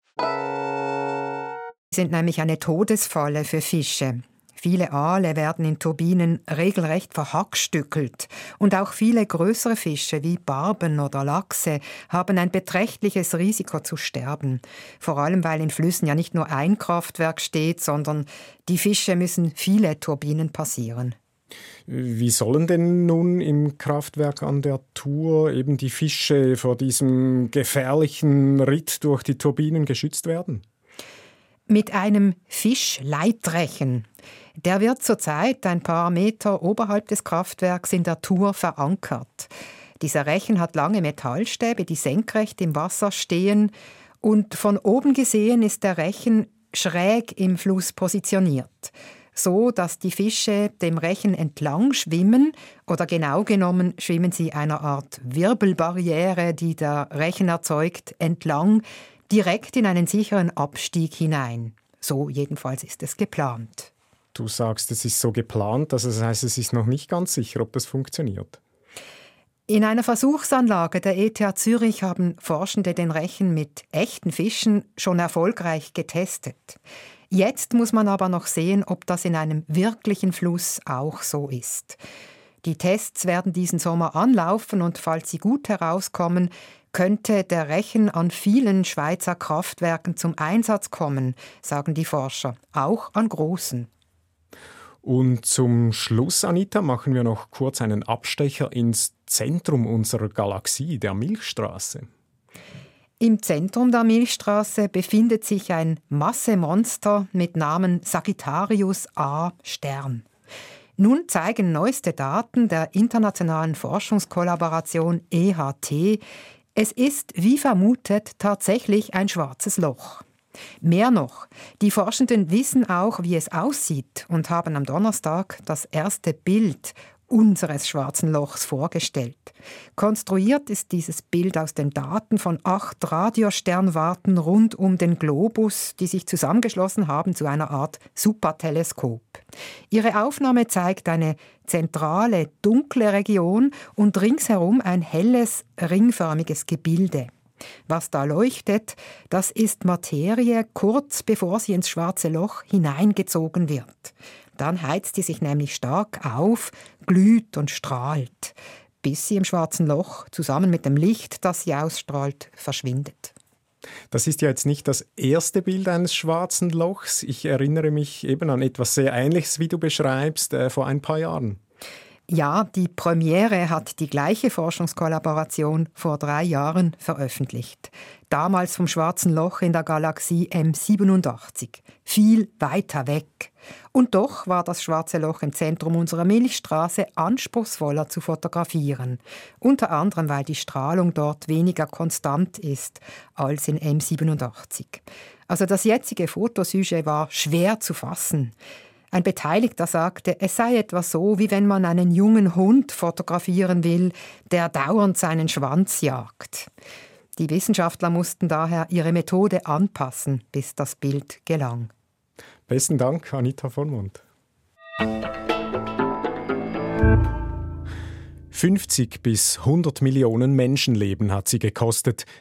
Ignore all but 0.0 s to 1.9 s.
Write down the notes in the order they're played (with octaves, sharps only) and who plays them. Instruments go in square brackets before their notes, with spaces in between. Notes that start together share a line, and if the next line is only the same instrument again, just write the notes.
[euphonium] C#3 [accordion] A#4 F#5 [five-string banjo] B4 E5 [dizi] A5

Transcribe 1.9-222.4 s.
sind nämlich eine Todesfalle für Fische. Viele Aale werden in Turbinen regelrecht verhackstückelt und auch viele größere Fische wie Barben oder Lachse haben ein beträchtliches Risiko zu sterben. Vor allem, weil in Flüssen ja nicht nur ein Kraftwerk steht, sondern die Fische müssen viele Turbinen passieren. Wie sollen denn nun im Kraftwerk an der Tour eben die Fische vor diesem gefährlichen Ritt durch die Turbinen geschützt werden? Mit einem Fischleitrechen. Der wird zurzeit ein paar Meter oberhalb des Kraftwerks in der Tour verankert. Dieser Rechen hat lange Metallstäbe, die senkrecht im Wasser stehen, und von oben gesehen ist der Rechen schräg im Fluss positioniert, so dass die Fische dem Rechen entlang schwimmen oder genau genommen schwimmen sie einer Art Wirbelbarriere, die der Rechen erzeugt, entlang direkt in einen sicheren Abstieg hinein. So jedenfalls ist es geplant. Du sagst, es ist so geplant, also das heißt, es ist noch nicht ganz sicher, ob das funktioniert. In einer Versuchsanlage der ETH Zürich haben Forschende den Rechen mit echten Fischen schon erfolgreich getestet. Jetzt muss man aber noch sehen, ob das in einem wirklichen Fluss auch so ist. Die Tests werden diesen Sommer anlaufen und falls sie gut herauskommen, könnte der Rechen an vielen Schweizer Kraftwerken zum Einsatz kommen, sagen die Forscher, auch an großen. Und zum Schluss, Anita, machen wir noch kurz einen Abstecher ins Zentrum unserer Galaxie, der Milchstraße. Im Zentrum der Milchstraße befindet sich ein Massemonster mit Namen Sagittarius A Stern. Nun zeigen neueste Daten der internationalen Forschungskollaboration EHT, es ist, wie vermutet, tatsächlich ein schwarzes Loch. Mehr noch, die Forschenden wissen auch, wie es aussieht und haben am Donnerstag das erste Bild unseres schwarzen Lochs vorgestellt. Konstruiert ist dieses Bild aus den Daten von acht Radiosternwarten rund um den Globus, die sich zusammengeschlossen haben zu einer Art Superteleskop. Ihre Aufnahme zeigt eine zentrale, dunkle Region und ringsherum ein helles, ringförmiges Gebilde. Was da leuchtet, das ist Materie kurz bevor sie ins schwarze Loch hineingezogen wird. Dann heizt sie sich nämlich stark auf, glüht und strahlt, bis sie im schwarzen Loch zusammen mit dem Licht, das sie ausstrahlt, verschwindet. Das ist ja jetzt nicht das erste Bild eines schwarzen Lochs. Ich erinnere mich eben an etwas sehr Ähnliches, wie du beschreibst, äh, vor ein paar Jahren. Ja, die Premiere hat die gleiche Forschungskollaboration vor drei Jahren veröffentlicht. Damals vom Schwarzen Loch in der Galaxie M87. Viel weiter weg. Und doch war das Schwarze Loch im Zentrum unserer Milchstraße anspruchsvoller zu fotografieren. Unter anderem, weil die Strahlung dort weniger konstant ist als in M87. Also das jetzige Fotosujet war schwer zu fassen. Ein Beteiligter sagte, es sei etwa so, wie wenn man einen jungen Hund fotografieren will, der dauernd seinen Schwanz jagt. Die Wissenschaftler mussten daher ihre Methode anpassen, bis das Bild gelang. Besten Dank, Anita Vollmond. 50 bis 100 Millionen Menschenleben hat sie gekostet,